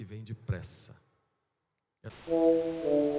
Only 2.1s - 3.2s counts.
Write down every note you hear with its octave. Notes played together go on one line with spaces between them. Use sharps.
E3
D3